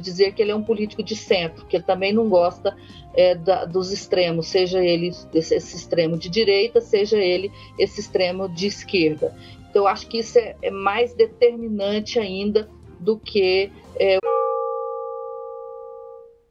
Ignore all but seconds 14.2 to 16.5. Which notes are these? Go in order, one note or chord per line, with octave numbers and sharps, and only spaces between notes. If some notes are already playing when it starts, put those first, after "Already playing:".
A#4 C5 G#5 D6